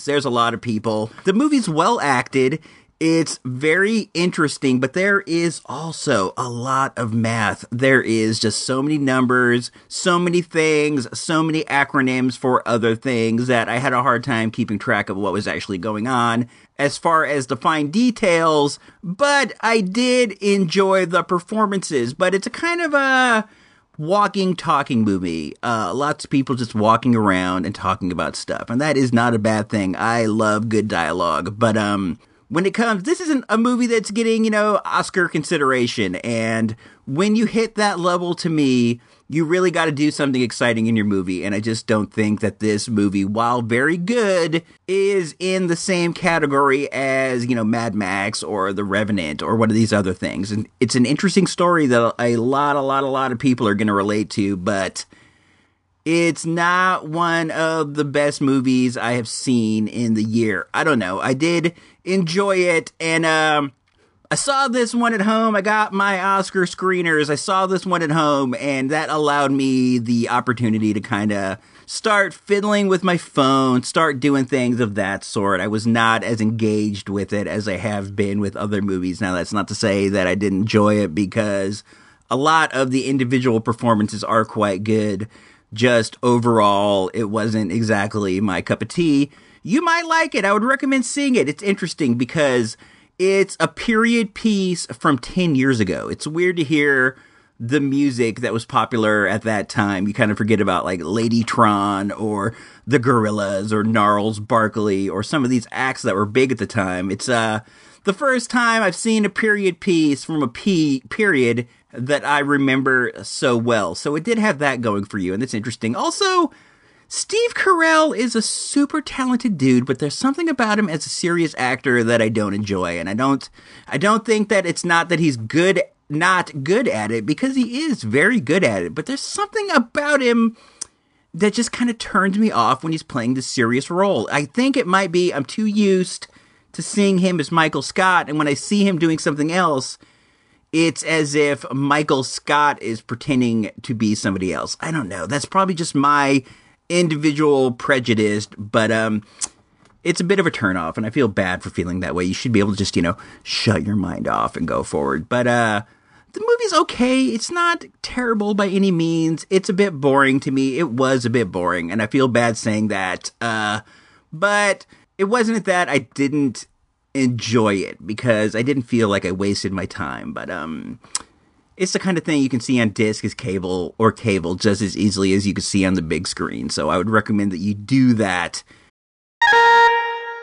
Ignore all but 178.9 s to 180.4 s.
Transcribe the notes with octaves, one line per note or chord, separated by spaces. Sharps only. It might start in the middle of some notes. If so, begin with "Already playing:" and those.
A#5
G#5
A#4